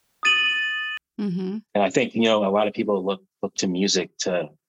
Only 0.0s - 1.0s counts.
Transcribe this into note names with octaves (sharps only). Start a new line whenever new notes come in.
D#6 A6 D#7 F#7